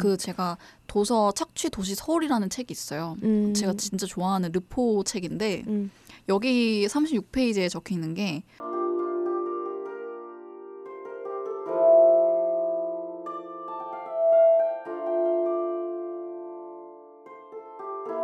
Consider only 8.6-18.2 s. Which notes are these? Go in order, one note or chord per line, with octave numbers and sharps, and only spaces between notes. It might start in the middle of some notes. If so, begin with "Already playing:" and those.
Already playing: A#3 D4 F4
G4
F4
G4
A#4
G4
A#4
C5
A#4
G4
A4
F3 A3 E4 A#4
D5
A5
G5
F5
E5
F5
G5
A3 D4 F4 A#5
G5
F5
D5
C5
A4
G4
A#3 E4 A4